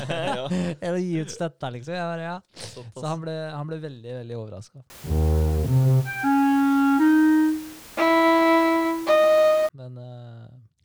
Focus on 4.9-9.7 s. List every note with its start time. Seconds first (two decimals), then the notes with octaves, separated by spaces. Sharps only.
5.07 D#2
5.68 C3
6.06 G5
6.24 C#4
6.99 D#4
7.98 E4
9.07 D#5